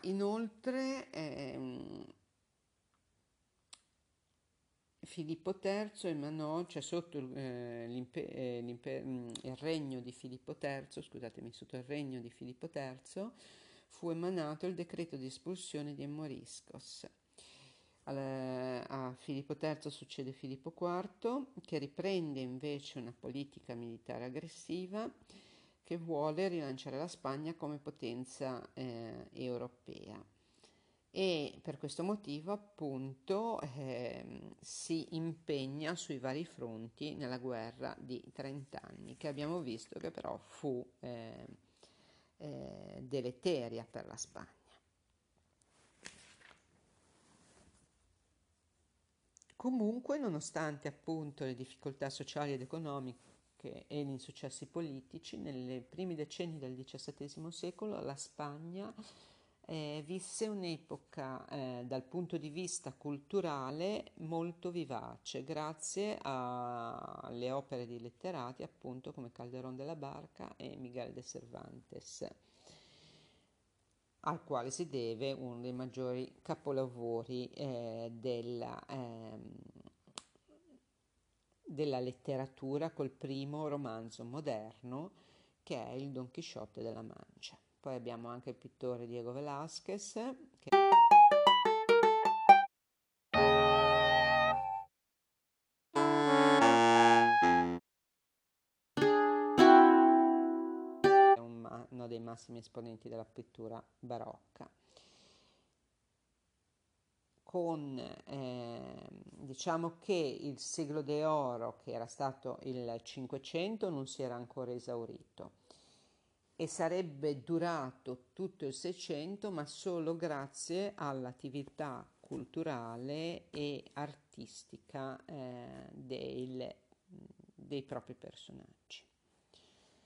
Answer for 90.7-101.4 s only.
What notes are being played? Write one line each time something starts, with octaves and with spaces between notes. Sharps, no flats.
G4
A#5
G#5
D5
B5
A4
A#4
A4
A5
G5
D#2 C#3 D#5 G5 A5
D3 E4
C#4
A#2
G#5
F2
D4 G#4
C4 E4 F#4 G5
G4 D5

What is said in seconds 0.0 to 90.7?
inoltre ehm, Filippo III emanò, cioè sotto eh, eh, mm, il regno di Filippo III, scusatemi, sotto il regno di Filippo III fu emanato il decreto di espulsione di Moriscos. a Filippo III succede Filippo IV, che riprende invece una politica militare aggressiva che vuole rilanciare la Spagna come potenza eh, europea e per questo motivo appunto eh, si impegna sui vari fronti nella guerra di 30 anni che abbiamo visto che però fu eh, eh, deleteria per la Spagna. Comunque, nonostante appunto le difficoltà sociali ed economiche e gli insuccessi politici, nei primi decenni del XVII secolo la Spagna eh, visse un'epoca eh, dal punto di vista culturale molto vivace, grazie alle opere di letterati appunto come Calderón de la Barca e Miguel de Cervantes, al quale si deve uno dei maggiori capolavori eh, della, ehm, della letteratura col primo romanzo moderno che è il Don Chisciotte della Mancia. Poi abbiamo anche il pittore Diego Velázquez, che